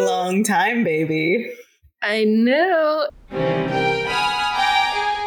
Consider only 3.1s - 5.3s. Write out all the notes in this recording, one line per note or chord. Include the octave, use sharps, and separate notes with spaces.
C3 D#3 E3 G3 C4 C#4
A#4 G5
F#5 G#5 B5 D#6 F6
G5 G#5 A#5 D6
G#4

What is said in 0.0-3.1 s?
long time, baby. I know